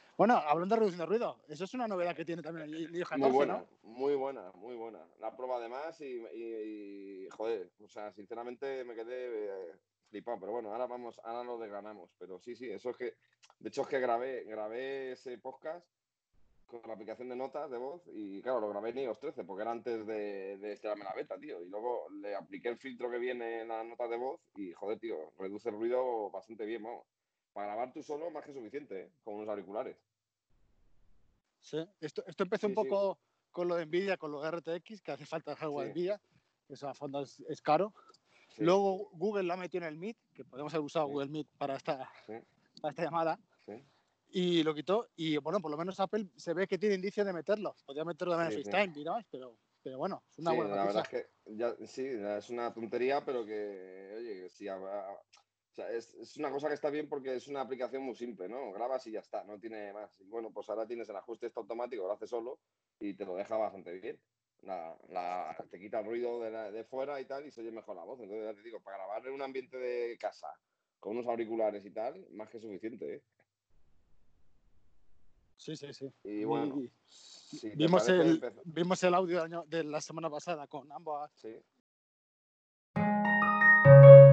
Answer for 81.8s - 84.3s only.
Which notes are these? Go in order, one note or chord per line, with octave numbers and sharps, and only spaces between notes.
G#3
A#5
D#6
A#6
C#3
C#5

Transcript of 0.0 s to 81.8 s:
Bueno, hablando de reducción de ruido, eso es una novedad que tiene también el iOS 14, Muy buena, ¿no? muy buena, muy buena. La prueba además y, y, y, joder, o sea, sinceramente me quedé eh, flipado, pero bueno, ahora vamos, ahora lo desgranamos. Pero sí, sí, eso es que, de hecho es que grabé, grabé ese podcast con la aplicación de notas de voz y claro, lo grabé en iOS 13 porque era antes de, de estrenarme la beta, tío. Y luego le apliqué el filtro que viene en las notas de voz y joder, tío, reduce el ruido bastante bien, vamos. Para grabar tú solo más que suficiente, ¿eh? con unos auriculares. Sí, esto, esto empezó Sí, un poco con lo de Nvidia, con lo de RTX, que hace falta el hardware Sí. Nvidia, que eso a fondo es, es caro. Luego Google la metió en el Meet, que podemos haber usado. Google Meet para esta, sí, para esta llamada. Sí. y lo quitó. Y bueno, por lo menos Apple se ve que tiene indicios de meterlo. Podría meterlo también Sí, en sí. FaceTime y demás, pero, pero bueno, es una Sí, buena la noticia. verdad es que ya, sí, es una tontería, pero que, oye, que sí, o sea, es, es una cosa que está bien porque es una aplicación muy simple, ¿no? Grabas y ya está, no tiene más. Y bueno, pues ahora tienes el ajuste este automático, lo hace solo y te lo deja bastante bien. La, la- te quita el ruido de, la- de fuera y tal y se oye mejor la voz. Entonces, ya te digo, para grabar en un ambiente de casa con unos auriculares y tal, más que suficiente, ¿eh? Sí, sí, sí. Y bueno, Y si te vimos, el, vimos el audio del año- de la semana pasada con ambas, Sí,